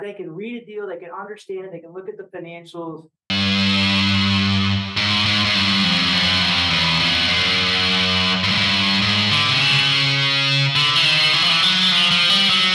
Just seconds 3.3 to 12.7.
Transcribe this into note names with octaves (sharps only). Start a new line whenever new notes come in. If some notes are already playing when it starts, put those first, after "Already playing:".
Already playing: G2
G#2
G#2
G#2
G2
F2
F#2
F2
E2
F2
F#2
G2
G#2
G2
G#2
D3
C3
C#3
D3
E3
D#3
E3
F3
E3
F#3
F3
F3
G3
F#3